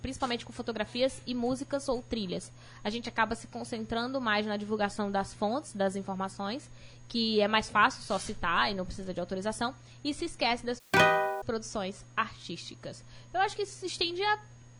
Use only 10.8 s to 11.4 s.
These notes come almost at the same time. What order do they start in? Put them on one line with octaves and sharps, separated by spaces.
G4 B4 D#5